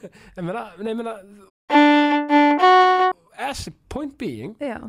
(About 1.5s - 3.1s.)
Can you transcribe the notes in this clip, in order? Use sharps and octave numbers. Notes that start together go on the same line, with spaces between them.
D4
D4
F#4